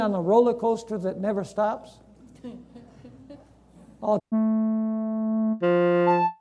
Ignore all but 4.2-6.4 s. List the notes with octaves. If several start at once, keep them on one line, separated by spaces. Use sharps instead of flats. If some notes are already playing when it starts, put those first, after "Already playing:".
A3
F3
A5